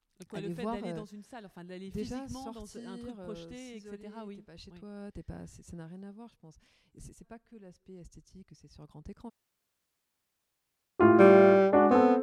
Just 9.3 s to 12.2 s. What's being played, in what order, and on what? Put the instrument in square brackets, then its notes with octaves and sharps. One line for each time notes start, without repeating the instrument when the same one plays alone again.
[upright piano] A2 F4 G4
[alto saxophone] G3
[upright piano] G#3 D4 F#4
[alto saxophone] B3 [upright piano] C4 A4